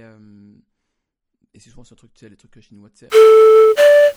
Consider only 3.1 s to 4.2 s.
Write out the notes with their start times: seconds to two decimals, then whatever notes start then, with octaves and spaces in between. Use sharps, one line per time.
3.13 A4
3.77 D5